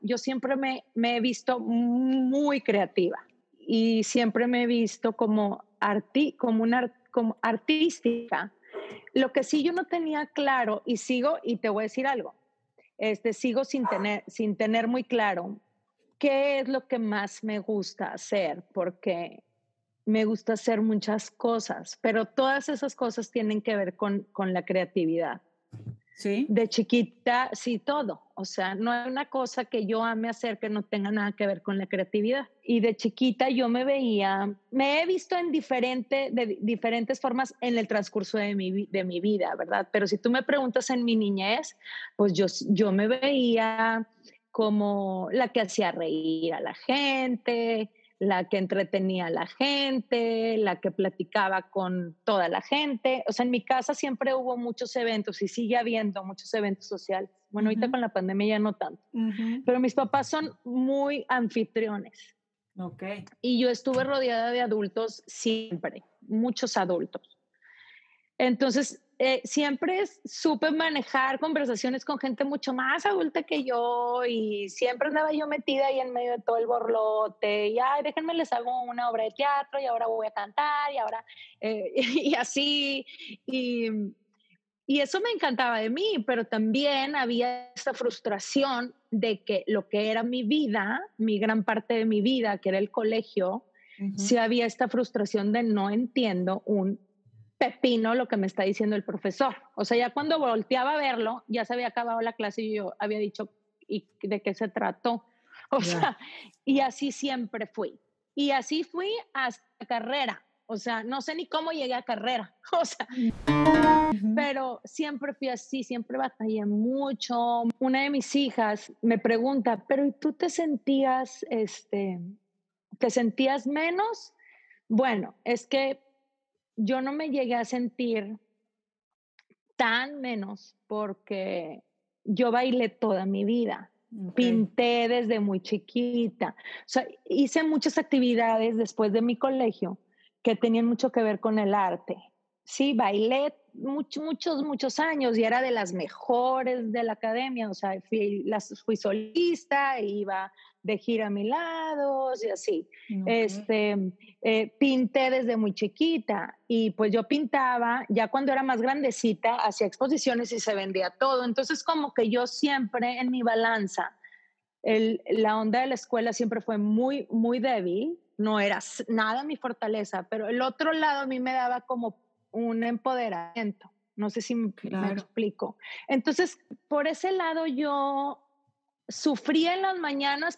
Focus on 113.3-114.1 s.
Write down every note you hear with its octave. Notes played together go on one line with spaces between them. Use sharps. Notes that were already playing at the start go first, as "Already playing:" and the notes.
D3 D4
D#4
F3 A#3
D#4